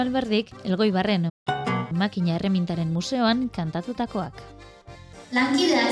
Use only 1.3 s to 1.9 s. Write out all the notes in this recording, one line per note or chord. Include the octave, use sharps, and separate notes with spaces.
C#2 F#5
B2 F#3 A#3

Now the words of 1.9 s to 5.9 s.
makina erremintaren museoan kantatutakoak. Lankidea